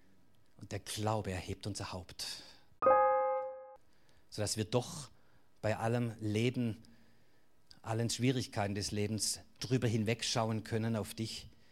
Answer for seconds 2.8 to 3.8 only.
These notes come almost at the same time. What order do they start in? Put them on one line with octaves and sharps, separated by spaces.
D#6 C5 G#5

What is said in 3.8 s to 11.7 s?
sodass wir doch bei allem Leben, allen Schwierigkeiten des Lebens drüber hinwegschauen können auf dich,